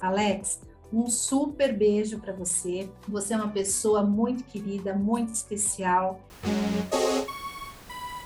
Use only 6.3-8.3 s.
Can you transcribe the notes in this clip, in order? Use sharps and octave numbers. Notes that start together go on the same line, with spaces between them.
F#2 F#3 G#3
C4 F#4 G#4 A4 C#5 D#5
C#6
B5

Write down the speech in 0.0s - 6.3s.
Alex, um super beijo para você. Você é uma pessoa muito querida, muito especial.